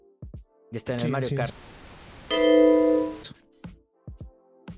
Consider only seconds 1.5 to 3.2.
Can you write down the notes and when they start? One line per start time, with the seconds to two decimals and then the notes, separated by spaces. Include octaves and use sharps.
2.31 D#4 A4 B4 C5 E5 B5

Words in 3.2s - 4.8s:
eso.